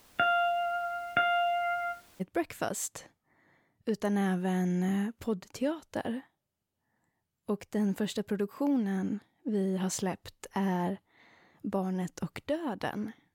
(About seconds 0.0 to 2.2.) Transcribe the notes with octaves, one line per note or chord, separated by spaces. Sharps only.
F5
F5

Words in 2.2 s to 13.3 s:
at Breakfast, utan även eh, poddteater. Och den första produktionen vi har släppt är Barnet och döden,